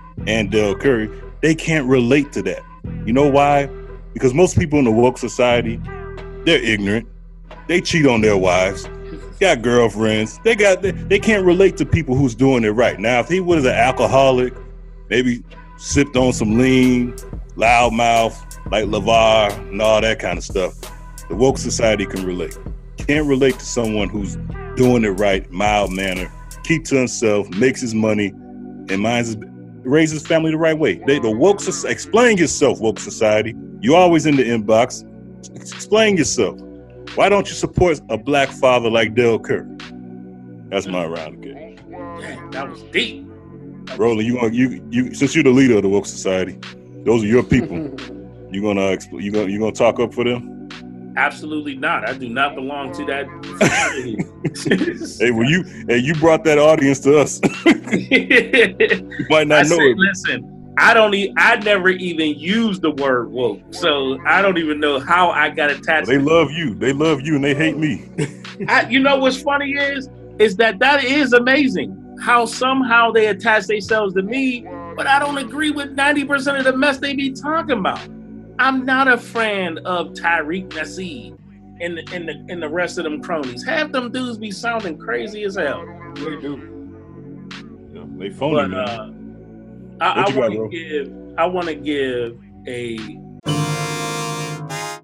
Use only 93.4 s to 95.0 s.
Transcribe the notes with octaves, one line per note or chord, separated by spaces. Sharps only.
G#1 D3 A#3 F4 F#7
D#4 F4 G#4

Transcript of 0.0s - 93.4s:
and Dell Curry, they can't relate to that. You know why? Because most people in the woke society, they're ignorant. They cheat on their wives, got girlfriends. They got they, they can't relate to people who's doing it right. Now, if he was an alcoholic, maybe sipped on some lean, loudmouth, like LaVar and all that kind of stuff, the woke society can relate. Can't relate to someone who's doing it right, mild manner, keep to himself, makes his money, and minds his, raises his family the right way. They, the woke society, explain yourself, woke society. You always in the inbox. Explain yourself. Why don't you support a black father like Dell Curry? That's my round again. Dang, that was deep. Roland, you gonna you you since you're the leader of the woke society, those are your people. you gonna uh, expl- you gonna you gonna talk up for them? Absolutely not. I do not belong to that. hey, well you hey you brought that audience to us. you might not I know said, it. listen, I don't. E- I never even used the word woke, so I don't even know how I got attached. They love you. They love you, and they hate me. I, you know what's funny is is that that is amazing how somehow they attach themselves to me, but I don't agree with ninety percent of the mess they be talking about. I'm not a fan of Tariq Nasheed and the, and the and the rest of them cronies. Half them dudes be sounding crazy as hell. They do. They phony. But uh, I, I want to give I want to give a